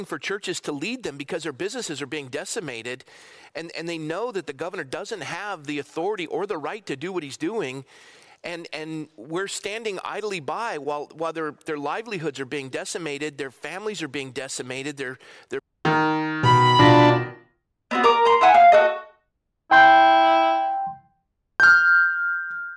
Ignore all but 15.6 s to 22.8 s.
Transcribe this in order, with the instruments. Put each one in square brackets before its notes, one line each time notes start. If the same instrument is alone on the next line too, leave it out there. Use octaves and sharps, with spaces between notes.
[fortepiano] D#3
[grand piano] B2 [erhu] B5
[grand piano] B2 F4 A#6 [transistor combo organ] D4
[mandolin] B3 C4 F#4
A#4 A#5 D6
A#5 C6
E4 E5 F#5 G#5
F5 F6
F#4 A4 D#5
[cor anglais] E4 [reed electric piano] G5 C6 G6
[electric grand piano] F6 G6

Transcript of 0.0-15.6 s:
for churches to lead them because their businesses are being decimated. And, and they know that the governor doesn't have the authority or the right to do what he's doing and and we're standing idly by while while their their livelihoods are being decimated, their families are being decimated, their their